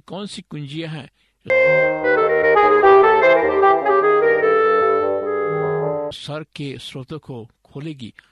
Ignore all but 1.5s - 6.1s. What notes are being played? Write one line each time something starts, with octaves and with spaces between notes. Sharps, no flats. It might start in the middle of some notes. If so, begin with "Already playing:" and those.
Already playing: D#2 C5
D#3
D#3
D#2 B4
A4
D#3
A#4
D#2 A#4
G#4
D#2
G#4
E3 G4
D#2 A4
E3 C5
A#4
D#2
G4
E3 G4
C#3 G#4
G4
D#3 G#4
G2 A#4
G2 A4
G2
G2
G2
G2 G#4
D#3
F#2
D3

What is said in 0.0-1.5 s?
कौन सी कुंजियाँ हैं जो